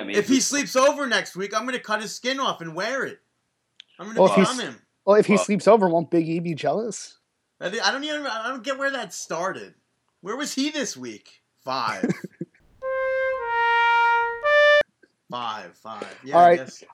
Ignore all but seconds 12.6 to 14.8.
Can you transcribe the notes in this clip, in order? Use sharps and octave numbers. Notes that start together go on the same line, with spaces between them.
C5
A#4
D5